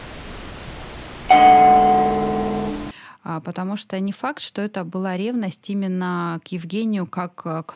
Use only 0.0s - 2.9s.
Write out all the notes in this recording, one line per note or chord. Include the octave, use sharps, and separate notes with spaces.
G#2 D3 D#5 F#5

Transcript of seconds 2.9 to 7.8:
А, потому что не факт, что это была ревность именно к Евгению как э, к